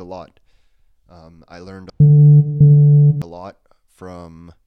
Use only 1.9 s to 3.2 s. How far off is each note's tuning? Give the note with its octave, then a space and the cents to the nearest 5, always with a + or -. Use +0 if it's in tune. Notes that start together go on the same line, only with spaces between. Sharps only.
D3 +5
D3 -10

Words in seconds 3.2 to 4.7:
a lot from